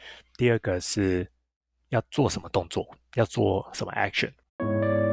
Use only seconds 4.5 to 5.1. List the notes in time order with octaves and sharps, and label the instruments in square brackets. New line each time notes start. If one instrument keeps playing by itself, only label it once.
[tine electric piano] G#2 G#3 B3 E4 C#5
D5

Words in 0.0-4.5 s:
第二个是要做什么动作，要做什么 action，